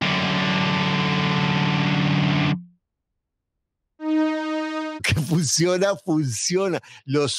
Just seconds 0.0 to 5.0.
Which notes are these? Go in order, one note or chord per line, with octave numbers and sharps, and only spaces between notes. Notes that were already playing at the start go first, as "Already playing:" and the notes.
F#2 D3
D#4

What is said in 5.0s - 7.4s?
que funciona, funciona. Los